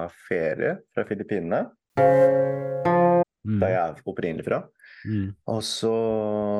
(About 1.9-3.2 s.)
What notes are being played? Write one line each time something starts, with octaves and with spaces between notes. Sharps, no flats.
C#3 C5
F3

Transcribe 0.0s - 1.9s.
ferie fra Filippinene,